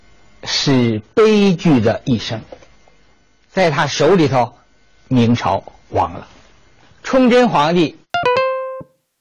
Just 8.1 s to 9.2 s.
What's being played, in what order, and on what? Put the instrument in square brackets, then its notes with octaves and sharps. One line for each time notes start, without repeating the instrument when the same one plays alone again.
[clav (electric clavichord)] F5
B4
C5